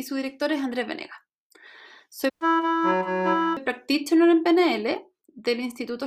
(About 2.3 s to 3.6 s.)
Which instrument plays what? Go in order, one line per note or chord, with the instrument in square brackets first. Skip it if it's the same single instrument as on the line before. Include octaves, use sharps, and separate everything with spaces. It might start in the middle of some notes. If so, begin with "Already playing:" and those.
[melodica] E4
E4
F#3
F#3
E4